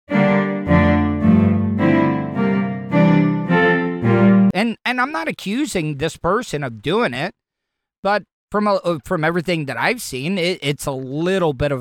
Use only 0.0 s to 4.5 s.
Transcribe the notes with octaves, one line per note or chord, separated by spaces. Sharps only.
D3 G3 A#3 D4
F2 D3 F3 A3 D4
G2 F3 A3
D3 F3 C4 E4
C3 G3 A#3
C3 E3 G3 D4
F3 C4 F4 A4
A#2 G3 A#3 F4